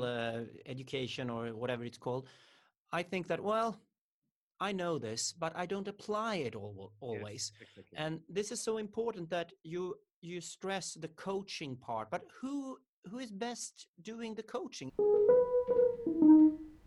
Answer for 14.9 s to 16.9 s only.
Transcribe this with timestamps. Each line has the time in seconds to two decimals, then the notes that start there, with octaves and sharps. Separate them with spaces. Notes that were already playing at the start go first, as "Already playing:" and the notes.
14.99 G#4
15.14 A#4
15.29 B4
15.70 B4
15.76 A#4
16.07 E4
16.22 D#4